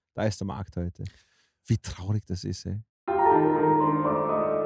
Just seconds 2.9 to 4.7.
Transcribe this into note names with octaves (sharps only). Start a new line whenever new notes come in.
F4 G4 G5
A#5
A4 A5
D#3
A#4 A#5
D#3
A#4 A#5
D4 C5 C6
A3 D5 D6
A3 D#5 D#6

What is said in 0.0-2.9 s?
da ist der Markt heute. Wie traurig das ist, ey.